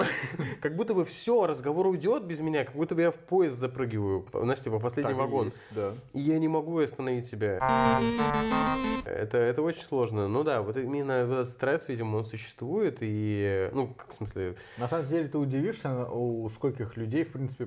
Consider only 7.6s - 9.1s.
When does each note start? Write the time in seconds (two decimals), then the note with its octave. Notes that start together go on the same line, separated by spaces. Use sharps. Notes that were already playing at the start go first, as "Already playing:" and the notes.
Already playing: C3
7.69 A#3
7.85 A#2
8.01 A#3
8.17 D3 A3
8.34 A3
8.50 D#3 C4
8.66 C4
8.84 A3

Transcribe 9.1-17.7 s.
Это, это очень сложно. Ну да, вот именно этот стресс, видимо, он существует. И, ну, как в смысле, На самом деле ты удивишься, у скольких людей, в принципе,